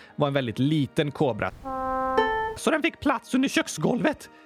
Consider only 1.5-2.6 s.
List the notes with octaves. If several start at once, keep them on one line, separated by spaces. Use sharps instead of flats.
C4
A4